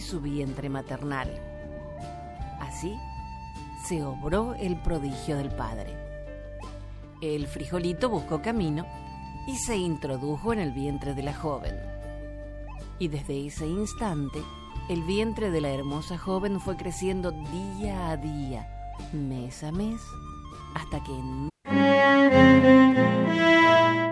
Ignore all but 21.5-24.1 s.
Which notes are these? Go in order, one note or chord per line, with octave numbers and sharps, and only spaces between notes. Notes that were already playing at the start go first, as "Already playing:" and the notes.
G#2 G3 C#4
F2 C#3 F3 G#3 C4
C4
A#2 F3 G#3 C4
E4
A#2 G#3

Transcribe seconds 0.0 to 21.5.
su vientre maternal. Así se obró el prodigio del padre. El frijolito buscó camino y se introdujo en el vientre de la joven. Y desde ese instante el vientre de la hermosa joven fue creciendo día a día, mes a mes, hasta que en